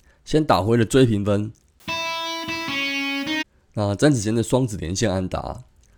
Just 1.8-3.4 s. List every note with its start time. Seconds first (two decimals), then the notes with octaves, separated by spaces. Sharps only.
1.89 E4
2.49 E4
2.68 C#4
3.27 D#4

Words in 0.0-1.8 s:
先打回了追平分。